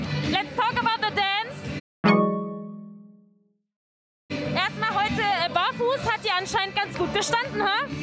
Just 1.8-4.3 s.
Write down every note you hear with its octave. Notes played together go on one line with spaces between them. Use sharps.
E3 F#3 G#3 D5 D#5 C#6